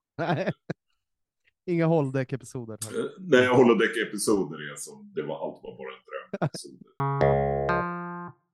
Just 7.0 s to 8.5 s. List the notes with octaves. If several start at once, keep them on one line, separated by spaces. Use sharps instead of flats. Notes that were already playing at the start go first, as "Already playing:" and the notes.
Already playing: C#3
C#2
F3